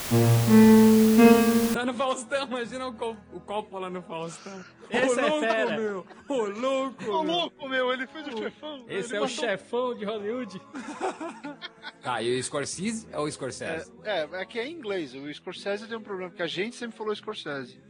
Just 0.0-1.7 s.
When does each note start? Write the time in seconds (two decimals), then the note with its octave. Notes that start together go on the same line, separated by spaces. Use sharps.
0.11 A#2
0.48 A3
1.18 A#3